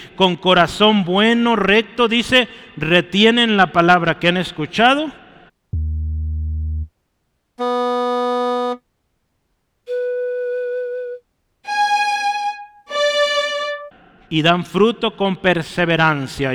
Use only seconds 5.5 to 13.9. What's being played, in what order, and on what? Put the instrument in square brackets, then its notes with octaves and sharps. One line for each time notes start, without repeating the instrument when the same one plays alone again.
[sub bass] D#2
[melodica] B3
[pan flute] B4
[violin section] G#5
D5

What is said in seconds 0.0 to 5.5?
con corazón bueno, recto, dice, retienen la palabra que han escuchado